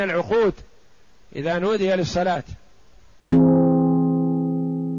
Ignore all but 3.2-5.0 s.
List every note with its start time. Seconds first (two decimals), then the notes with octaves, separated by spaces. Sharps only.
3.32 E3 C4 G#4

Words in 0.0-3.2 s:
العقود. إذا نودي للصلاة.